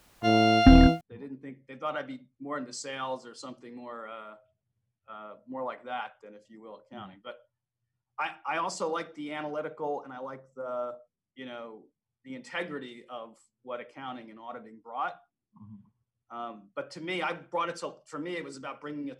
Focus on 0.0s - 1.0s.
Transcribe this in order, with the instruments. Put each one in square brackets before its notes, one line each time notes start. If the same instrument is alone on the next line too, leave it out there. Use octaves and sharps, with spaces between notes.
[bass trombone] A2 [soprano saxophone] F5
[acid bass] D#1 [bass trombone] E3 [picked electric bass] C4